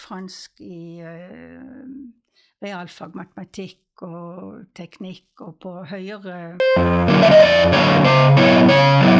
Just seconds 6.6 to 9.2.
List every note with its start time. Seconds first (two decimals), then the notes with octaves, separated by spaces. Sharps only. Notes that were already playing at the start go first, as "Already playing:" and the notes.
Already playing: C5
6.76 F2
7.08 D3 F#3 A#3
7.23 E5
7.31 D#5
7.40 F2 D5
7.72 D3 F#3 A#3 C#5
8.04 C#3 C5
8.37 F#3 B3 E4 C#5
8.69 C#3 C#5
9.01 F#3 B3 E4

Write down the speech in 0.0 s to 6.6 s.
fransk i uh, realfag, matematikk og teknikk, og på høyere